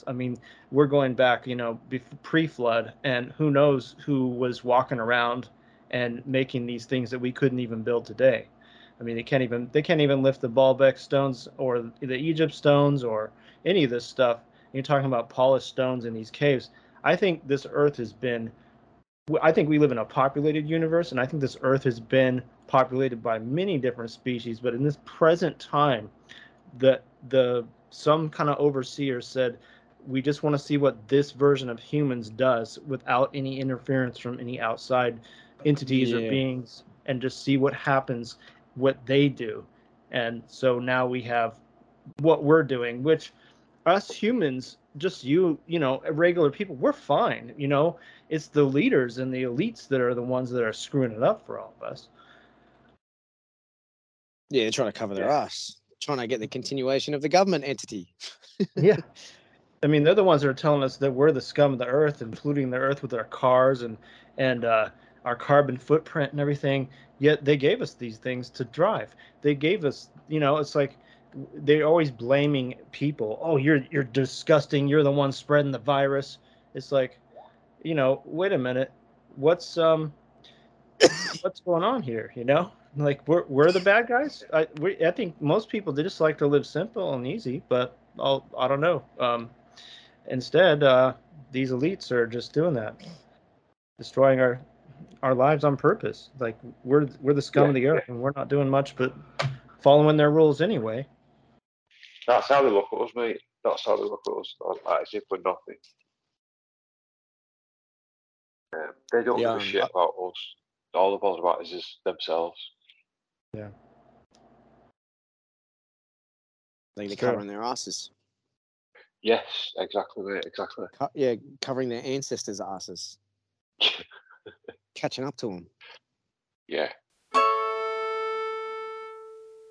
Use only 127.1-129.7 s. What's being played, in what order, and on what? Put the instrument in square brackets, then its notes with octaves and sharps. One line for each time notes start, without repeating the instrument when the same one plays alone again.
[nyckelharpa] A4 [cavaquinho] C#5 E5 C#6